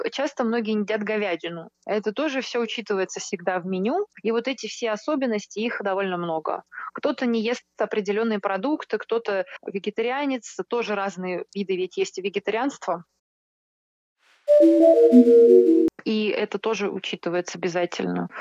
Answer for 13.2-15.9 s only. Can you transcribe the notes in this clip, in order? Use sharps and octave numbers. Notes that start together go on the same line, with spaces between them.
D5
E4
E5
A#4
B3
A#4
F#4
E4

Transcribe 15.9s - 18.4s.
и это тоже учитывается обязательно.